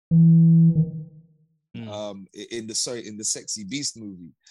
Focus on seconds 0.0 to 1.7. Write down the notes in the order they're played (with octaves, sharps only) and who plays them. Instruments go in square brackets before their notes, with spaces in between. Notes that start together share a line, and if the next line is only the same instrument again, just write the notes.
[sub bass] E3
D#3